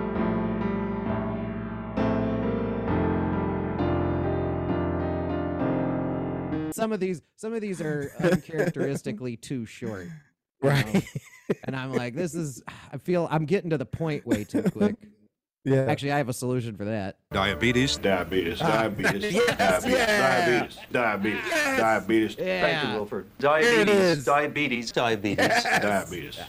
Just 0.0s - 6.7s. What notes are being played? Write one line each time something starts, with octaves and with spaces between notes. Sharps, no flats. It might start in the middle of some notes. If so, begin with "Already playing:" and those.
Already playing: A#1 A2 F3 G3 A3
A#1 A2 F3
G3
A#1 A2
A#1 A2 A3 C4
G3 A#3
F1 F2 C3 D#3 F3 A3
G3
F1 F2 C3 D#3 D4 F4
D#4 G4
F1 F2 C3 D#3 D4 F4
D#4 G4
D4 F4
F1 F2 C3 D#3 C4 D#4
D#3